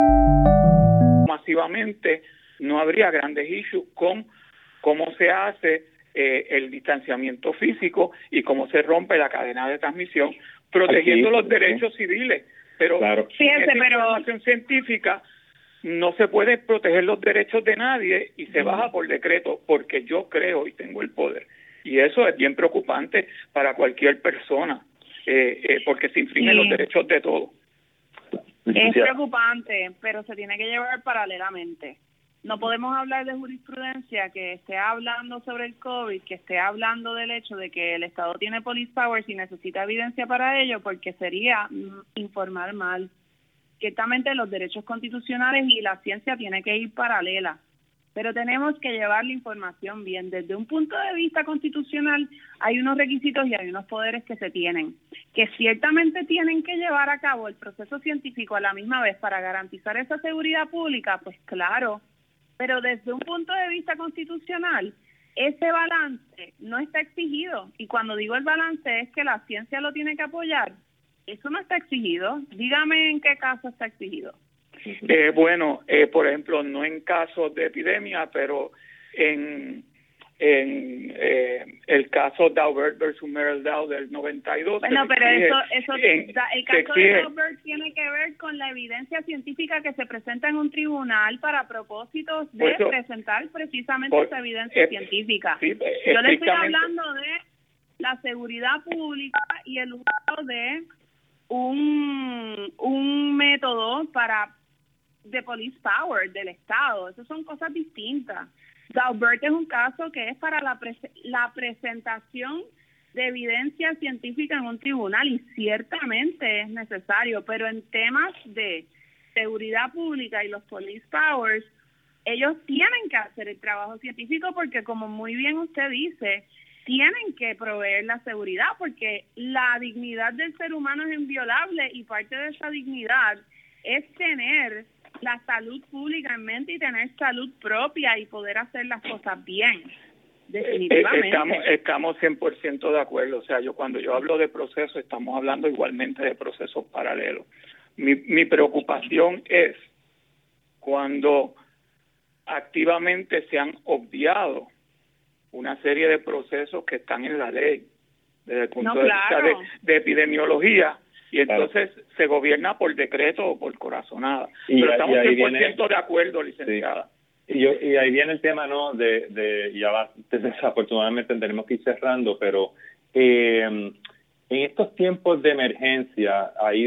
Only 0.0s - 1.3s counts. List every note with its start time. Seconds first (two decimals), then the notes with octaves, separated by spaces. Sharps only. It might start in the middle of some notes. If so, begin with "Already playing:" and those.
Already playing: D4 E5 G5
0.09 G1
0.27 D3
0.46 G3 D5 F#5
0.64 E3
0.82 A2
1.01 B3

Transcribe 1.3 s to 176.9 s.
masivamente, no habría grandes issues con cómo se hace eh, el distanciamiento físico y cómo se rompe la cadena de transmisión, protegiendo los derechos civiles. Pero claro. Fíjense, pero información científica no se puede proteger los derechos de nadie y se baja por decreto porque yo creo y tengo el poder. Y eso es bien preocupante para cualquier persona eh, eh, porque se infringen los derechos de todos. Es preocupante, pero se tiene que llevar paralelamente. No podemos hablar de jurisprudencia que esté hablando sobre el COVID, que esté hablando del hecho de que el Estado tiene police powers y necesita evidencia para ello, porque sería mm, informar mal ciertamente los derechos constitucionales y la ciencia tiene que ir paralela, pero tenemos que llevar la información bien. Desde un punto de vista constitucional hay unos requisitos y hay unos poderes que se tienen, que ciertamente tienen que llevar a cabo el proceso científico a la misma vez para garantizar esa seguridad pública, pues claro, pero desde un punto de vista constitucional, ese balance no está exigido. Y cuando digo el balance es que la ciencia lo tiene que apoyar, eso no está exigido. Dígame en qué caso está exigido. Eh, bueno, eh, por ejemplo, no en casos de epidemia, pero en, en eh, el caso Daubert versus Merrill Dow del 92. Bueno, pero eso, eso el caso de Daubert tiene que ver con la evidencia científica que se presenta en un tribunal para propósitos de presentar precisamente esa evidencia científica. Yo le estoy hablando de la seguridad pública y el uso de un, un método para de police power del Estado. Esas son cosas distintas. Daubert es un caso que es para la, la presentación de evidencia científica en un tribunal y ciertamente es necesario, pero en temas de seguridad pública y los police powers, ellos tienen que hacer el trabajo científico porque como muy bien usted dice, tienen que proveer la seguridad porque la dignidad del ser humano es inviolable y parte de esa dignidad es tener la salud pública en mente y tener salud propia y poder hacer las cosas bien. Definitivamente. Estamos, estamos 100% de acuerdo. O sea, yo cuando yo hablo de procesos, estamos hablando igualmente de procesos paralelos. Mi, mi preocupación es cuando activamente se han obviado una serie de procesos que están en la ley desde el punto de vista de, epidemiología y entonces se gobierna por decreto o por corazonada. Y, Pero estamos 100% de acuerdo, licenciada. Y, y, ahí viene el tema, ¿no? De, de ya va, desafortunadamente tenemos que ir cerrando, pero eh, en estos tiempos de emergencia hay